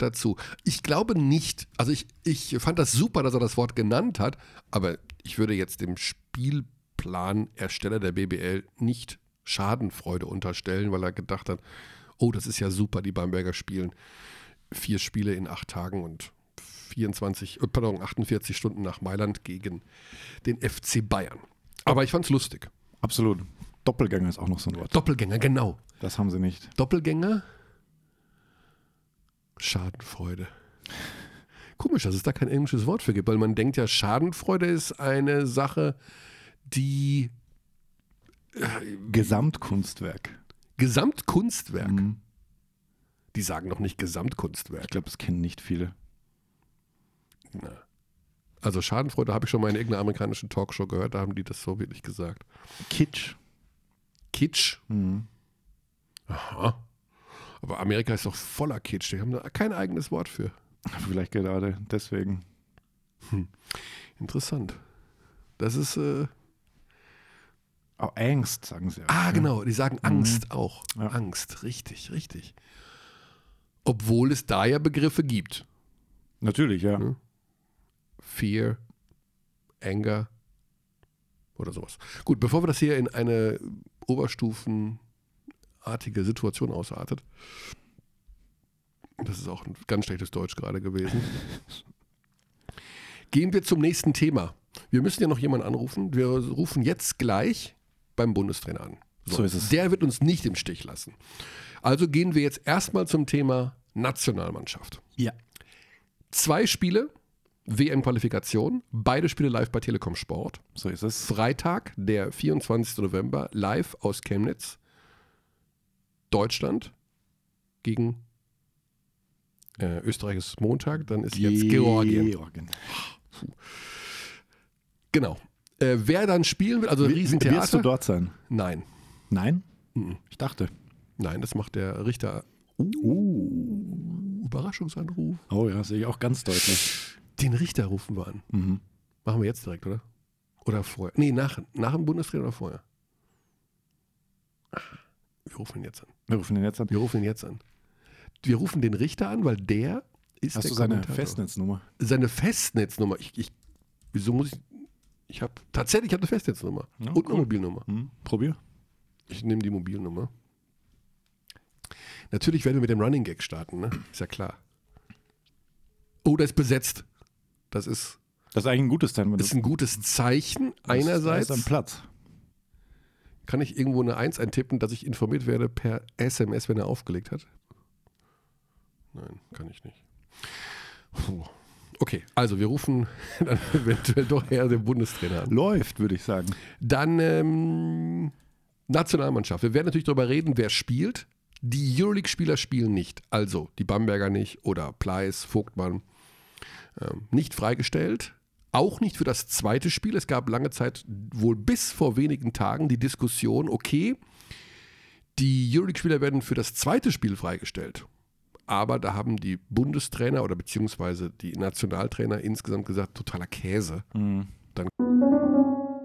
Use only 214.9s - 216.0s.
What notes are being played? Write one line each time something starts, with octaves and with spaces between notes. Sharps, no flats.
B3
C#4
D4
C4
C#4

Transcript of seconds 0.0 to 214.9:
dazu. Ich glaube nicht, also ich, ich fand das super, dass er das Wort genannt hat, aber ich würde jetzt dem Spielplanersteller der BBL nicht Schadenfreude unterstellen, weil er gedacht hat, oh, das ist ja super, die Bamberger spielen vier Spiele in acht Tagen und 24, äh, pardon, 48 Stunden nach Mailand gegen den FC Bayern. Aber ich fand's lustig. Absolut. Doppelgänger ist auch noch so ein Wort. Doppelgänger, genau. Das haben sie nicht. Doppelgänger? Schadenfreude. Komisch, dass es da kein englisches Wort für gibt, weil man denkt ja, Schadenfreude ist eine Sache, die Gesamtkunstwerk. Gesamtkunstwerk. Mhm. Die sagen doch nicht Gesamtkunstwerk. Ich glaube, das kennen nicht viele. Also Schadenfreude habe ich schon mal in irgendeiner amerikanischen Talkshow gehört, da haben die das so wirklich gesagt. Kitsch. Kitsch. Mhm. Aha. Aber Amerika ist doch voller Kitsch. Die haben da kein eigenes Wort für. Vielleicht gerade deswegen. Interessant. Das ist, äh, Auch Angst, sagen sie. auch. ah, genau, die sagen Angst auch. Ja. Angst, richtig, richtig. Obwohl es da ja Begriffe gibt. Natürlich, ja. Fear, Anger oder sowas. Gut, bevor wir das hier in eine oberstufenartige Situation ausartet, das ist auch ein ganz schlechtes Deutsch gerade gewesen, gehen wir zum nächsten Thema. Wir müssen ja noch jemanden anrufen. Wir rufen jetzt gleich beim Bundestrainer an. So ist es. Der wird uns nicht im Stich lassen. Also gehen wir jetzt erstmal zum Thema Nationalmannschaft. Ja. Zwei Spiele, WM-Qualifikation, beide Spiele live bei Telekom Sport. So ist es. Freitag, der 24. November, live aus Chemnitz. Deutschland gegen äh, Österreich ist Montag, dann ist jetzt Georgien. Georgien. Genau. Äh, wer dann spielen will, also Wirst du Riesentheater. dort sein? Nein, Nein? Ich dachte. nein, das macht der Richter. Uh, Überraschungsanruf. Oh ja, sehe ich auch ganz deutlich. Den Richter rufen wir an. Machen wir jetzt direkt, oder? Oder vorher? Nee, nach, nach dem Bundestrainer oder vorher? Wir rufen ihn jetzt an. Wir rufen den jetzt an. Wir rufen ihn jetzt an. Wir rufen den Richter an, weil der ist Hast der du seine Kommentator. Festnetznummer? Seine Festnetznummer. Ich, ich, wieso muss ich? Ich habe tatsächlich ich hab eine Festnetznummer Ja, und eine cool. Mobilnummer. Hm, probier. Ich nehme die Mobilnummer. Natürlich werden wir mit dem Running Gag starten, ne? Ist ja klar. Oh, das ist besetzt. Das ist, Das ist eigentlich ein gutes Zeichen. das ist ein gutes Zeichen. Einerseits ist am Platz. kann ich irgendwo eine Eins eintippen, dass ich informiert werde per SMS, wenn er aufgelegt hat. Nein, kann ich nicht. Puh. Okay, also wir rufen dann eventuell doch eher den Bundestrainer an. Läuft, würde ich sagen. Dann ähm, Nationalmannschaft. Wir werden natürlich darüber reden, wer spielt. Die Euroleague-Spieler spielen nicht. Also die Bamberger nicht oder Pleiss, Vogtmann. Ähm, nicht freigestellt. Auch nicht für das zweite Spiel. Es gab lange Zeit, wohl bis vor wenigen Tagen, die Diskussion, okay, die Euroleague-Spieler werden für das zweite Spiel freigestellt. Aber da haben die Bundestrainer oder beziehungsweise die Nationaltrainer insgesamt gesagt, totaler Käse. Dann